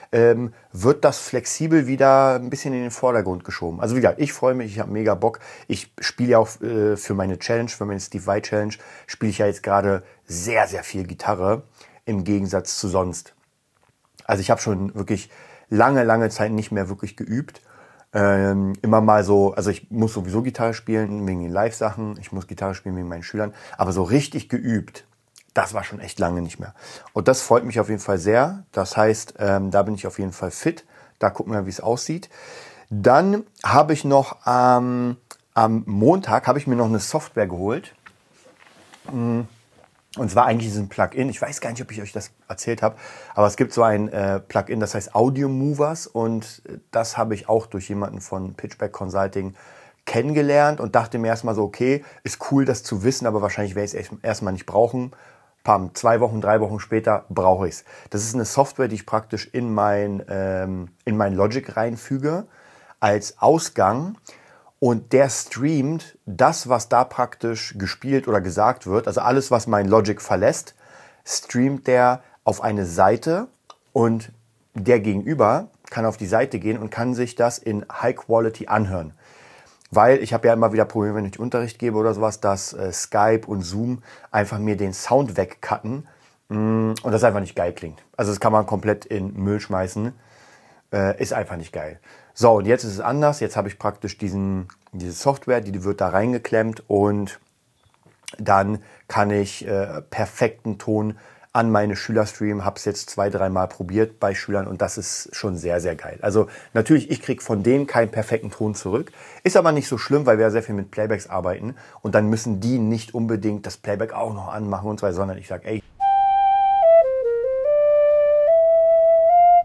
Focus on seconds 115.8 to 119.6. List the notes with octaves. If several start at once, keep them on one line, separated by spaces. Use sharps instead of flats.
G5
E5
C5
A#4
C5
D5
E5
F5